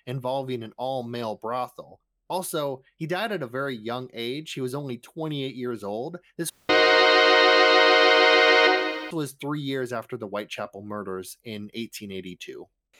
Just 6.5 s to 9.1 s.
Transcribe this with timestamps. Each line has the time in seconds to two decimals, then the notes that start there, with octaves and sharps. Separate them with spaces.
6.69 D#4 F#4 A#4 C5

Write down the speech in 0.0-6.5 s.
involving an all male brothel, also, he died at a very young age. He was only 28 years old. This